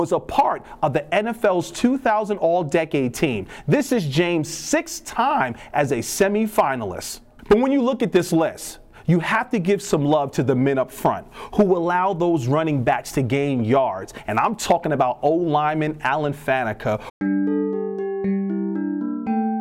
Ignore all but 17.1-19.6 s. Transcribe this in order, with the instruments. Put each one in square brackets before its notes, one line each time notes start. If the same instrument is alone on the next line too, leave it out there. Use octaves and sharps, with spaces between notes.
[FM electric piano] G3 [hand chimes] D4
[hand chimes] A4
G4
G4
[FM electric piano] G3 [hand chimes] G4
[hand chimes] E4
D4
A#3
[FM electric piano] A3 [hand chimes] G5